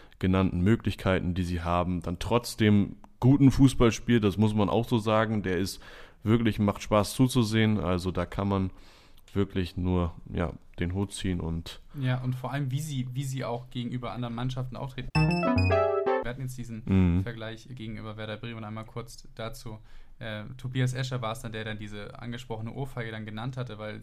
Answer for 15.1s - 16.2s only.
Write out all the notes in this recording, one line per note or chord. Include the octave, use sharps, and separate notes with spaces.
B1 D#3 A5 E7
F3 E7
B3 C#4 E5
F#2 D#7
G4 G#4 D5 E5
C4 G4 A4 C#5